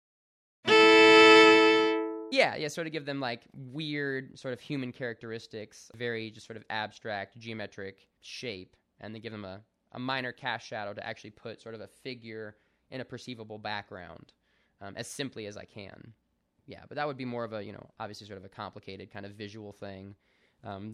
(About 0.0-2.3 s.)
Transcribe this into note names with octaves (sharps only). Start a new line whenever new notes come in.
E4 A4